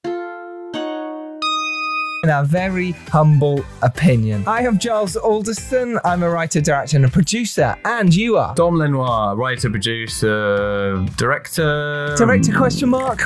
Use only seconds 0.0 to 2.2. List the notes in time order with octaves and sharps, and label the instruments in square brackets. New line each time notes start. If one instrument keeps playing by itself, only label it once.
[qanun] F4 A4
D#4 C#5 F#5
[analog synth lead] D#6